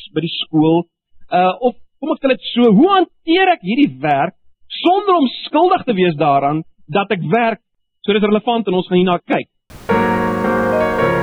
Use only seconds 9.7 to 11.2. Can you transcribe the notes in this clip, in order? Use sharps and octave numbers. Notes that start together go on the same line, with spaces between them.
G#2 F#3 A#3 A#4 C#5
G#2 F#3 A#3 G#4 C5
D#5
C#5
C5
C#3 F3 A#4 C#5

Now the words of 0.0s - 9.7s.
by die skool? Uh of kom ek stel dit so, hoe hanteer ek hierdie werk sonder om skuldig te wees daaraan dat ek werk? So dit is relevant en ons gaan hierna kyk.